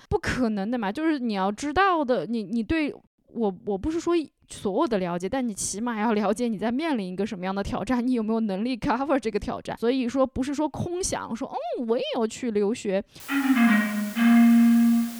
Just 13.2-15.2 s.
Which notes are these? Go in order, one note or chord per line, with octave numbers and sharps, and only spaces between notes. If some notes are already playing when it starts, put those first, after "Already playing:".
C#4
C4
A#3
G#3
A#3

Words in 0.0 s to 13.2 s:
不可能的嘛。就是你要知道的，你你对。我我不是说 所有的了解，但你起码要了解你在面临一个什么样的挑战，你有没有能力 cover 这个挑战。所以说不是说空想说，嗯，我也要去留学，